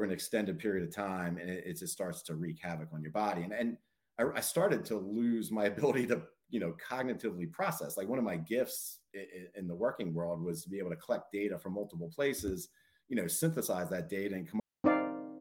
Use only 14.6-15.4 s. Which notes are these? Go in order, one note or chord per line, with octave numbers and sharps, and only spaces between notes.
C4 D#4 D5 F5